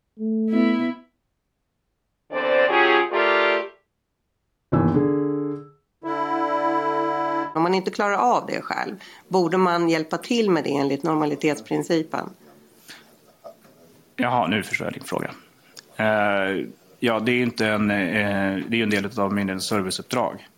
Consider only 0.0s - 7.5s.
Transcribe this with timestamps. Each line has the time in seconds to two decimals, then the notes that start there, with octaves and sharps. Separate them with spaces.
0.19 A3
0.50 B3 E4
2.32 E2 D3 C4 C5 D5
2.69 F#3 C#4 F4 G4 G#4
3.11 A3 F4 G4 A#4 D5
4.72 G1 D#2 E3 E6
4.94 D3 G#4
6.04 D3 E4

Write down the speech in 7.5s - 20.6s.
Om man inte klarar av det själv, borde man hjälpa till med det enligt normalitetsprincipen? Jaha, nu förstår jag din fråga. Uh, ja, det är ju en, uh, det är en del av myndighetens serviceuppdrag.